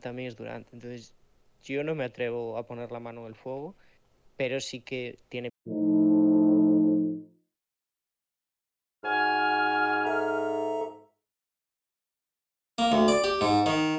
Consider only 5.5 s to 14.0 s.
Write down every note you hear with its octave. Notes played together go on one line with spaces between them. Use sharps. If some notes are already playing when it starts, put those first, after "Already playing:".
A2 F3 D#4
G#2 F#4 G#5 F6
A4 E5 A#5
A#3
D2
D5
G4
G#2
D#3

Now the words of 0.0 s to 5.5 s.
también es Durant. Entonces yo no me atrevo a poner la mano en el fuego, pero sí que tiene